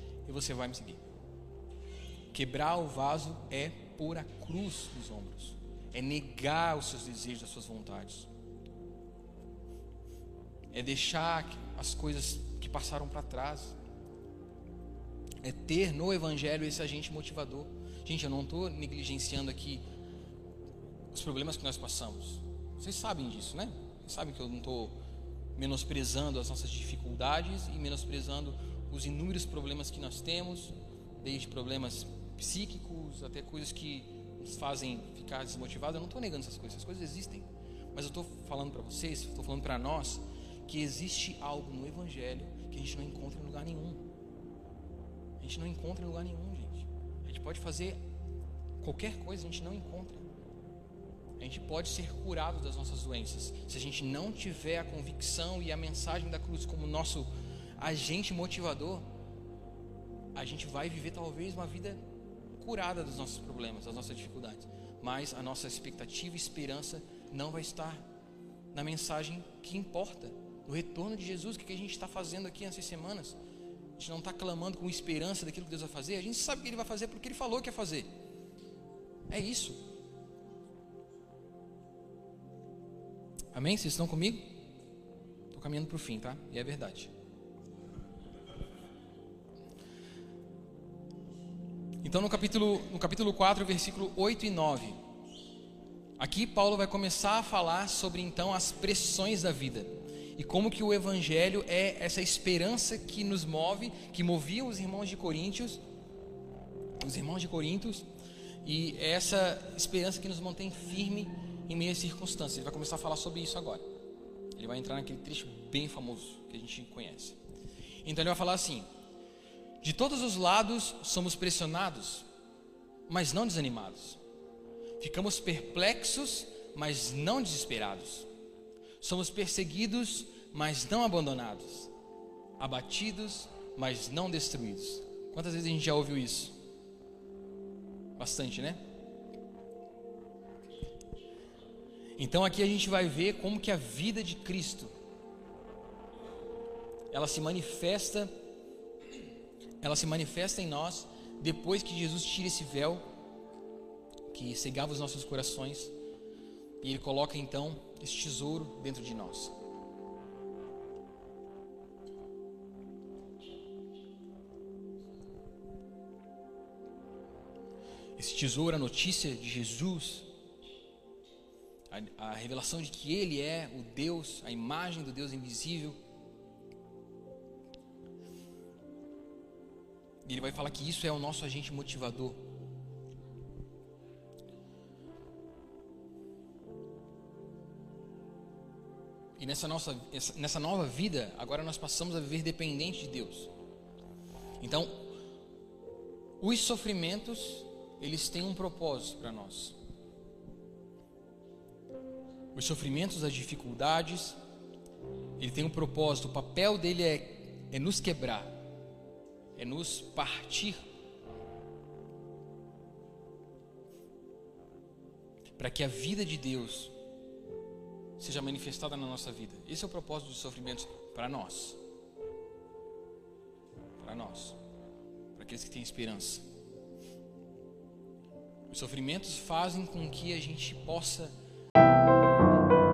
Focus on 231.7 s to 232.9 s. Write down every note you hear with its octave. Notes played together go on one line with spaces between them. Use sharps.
C2 C3 E3 B3 E5 G5
C5
C5
G1 F#2 D#3
B4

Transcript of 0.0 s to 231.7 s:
e você vai me seguir. Quebrar o vaso é pôr a cruz nos ombros, é negar os seus desejos, as suas vontades, é deixar as coisas que passaram para trás, é ter no Evangelho esse agente motivador. Gente, eu não estou negligenciando aqui os problemas que nós passamos. Vocês sabem disso, né? Vocês sabem que eu não estou menosprezando as nossas dificuldades e menosprezando os inúmeros problemas que nós temos, desde problemas psíquicos, até coisas que nos fazem ficar desmotivados. Eu não estou negando essas coisas, essas coisas existem. Mas eu estou falando para vocês, estou falando para nós, que existe algo no Evangelho que a gente não encontra em lugar nenhum. A gente não encontra em lugar nenhum, gente. A gente pode fazer qualquer coisa, a gente não encontra. A gente pode ser curado das nossas doenças se a gente não tiver a convicção e a mensagem da cruz como nosso agente motivador. A gente vai viver talvez uma vida curada dos nossos problemas, das nossas dificuldades. Mas a nossa expectativa e esperança não vai estar na mensagem que importa, no retorno de Jesus. O que a gente está fazendo aqui nessas semanas? A gente não está clamando com esperança daquilo que Deus vai fazer. A gente sabe que Ele vai fazer porque Ele falou que ia fazer. É isso. Amém? Vocês estão comigo? Estou caminhando para o fim, tá? E é verdade. Então, no capítulo, no capítulo 4, versículo 8 e 9. Aqui Paulo vai começar a falar sobre então as pressões da vida. E como que o evangelho é essa esperança que nos move, que movia os irmãos de Coríntios, os irmãos de Corintos, e é essa esperança que nos mantém firme em meio às circunstâncias. Ele vai começar a falar sobre isso agora. Ele vai entrar naquele trecho bem famoso que a gente conhece. Então ele vai falar assim: De todos os lados somos pressionados, mas não desanimados. Ficamos perplexos, mas não desesperados. Somos perseguidos, mas não abandonados. Abatidos, mas não destruídos. Quantas vezes a gente já ouviu isso? Bastante, né? Então aqui a gente vai ver como que a vida de Cristo ela se manifesta ela se manifesta em nós depois que Jesus tira esse véu que cegava os nossos corações e ele coloca então esse tesouro dentro de nós. Esse tesouro, a notícia de Jesus, a, a revelação de que Ele é o Deus, a imagem do Deus invisível. E ele vai falar que isso é o nosso agente motivador. E nessa, nossa, nessa nova vida, agora nós passamos a viver dependente de Deus. Então, os sofrimentos, eles têm um propósito para nós. Os sofrimentos, as dificuldades, ele tem um propósito. O papel dele é, é nos quebrar, é nos partir. Para que a vida de Deus seja manifestada na nossa vida. Esse é o propósito dos sofrimentos para nós. Para nós. Para aqueles que têm esperança. Os sofrimentos fazem com que a gente possa